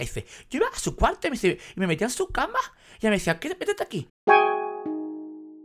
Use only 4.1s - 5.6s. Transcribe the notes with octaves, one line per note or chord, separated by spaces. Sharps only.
F#4 G#4 E5 G5 G#5 C#6
D#4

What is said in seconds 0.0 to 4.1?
Y dice, yo iba a su cuarto y me, dice- y me metía en su cama. Y ella me decía, ¿qué métete aquí?